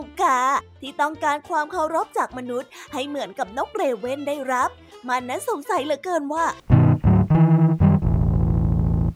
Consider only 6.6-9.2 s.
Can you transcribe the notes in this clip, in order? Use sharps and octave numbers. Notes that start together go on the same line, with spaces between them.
G2 B2 D#3
D2 G#2 F#3
D#3 E3
F#2 D#3 G3
E1 A1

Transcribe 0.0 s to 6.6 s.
กาที่ต้องการความเคารพจากมนุษย์ ให้เหมือนกับนกเรเวนได้รับมันนั้นสงสัยเหลือเกินว่า